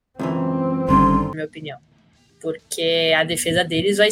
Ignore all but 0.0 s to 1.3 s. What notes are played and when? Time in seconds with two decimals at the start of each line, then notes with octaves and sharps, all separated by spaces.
0.19 C#2 F#2 E3 C4
0.89 G1 D3 D#3 G3 C#4 C6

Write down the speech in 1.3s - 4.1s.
minha opinião. Porque a defesa deles vai